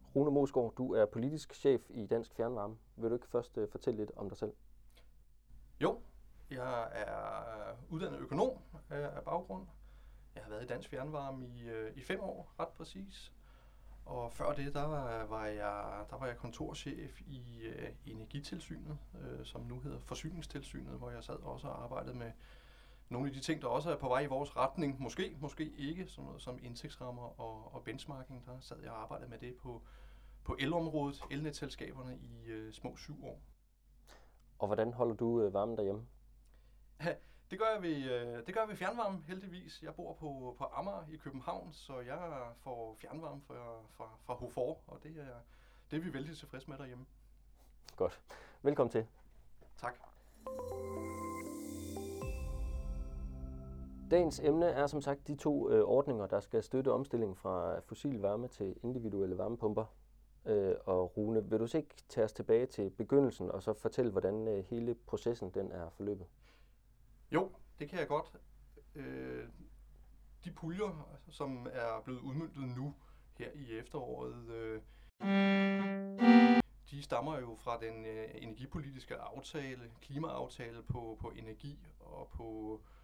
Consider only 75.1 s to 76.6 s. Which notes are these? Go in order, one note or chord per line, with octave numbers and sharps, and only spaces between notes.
G3
A#3 B3 G4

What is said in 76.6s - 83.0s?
de stammer jo fra den øh, energipolitiske aftale, klimaaftale på, på energi og på